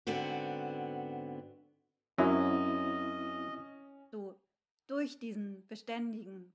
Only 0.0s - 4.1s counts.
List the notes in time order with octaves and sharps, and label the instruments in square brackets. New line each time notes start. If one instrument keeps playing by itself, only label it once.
[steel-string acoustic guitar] G#2 D3 B3 C4 F#4
[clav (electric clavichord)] F#2 F#3 [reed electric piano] C4 E4 [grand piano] C#4 [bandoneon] D#5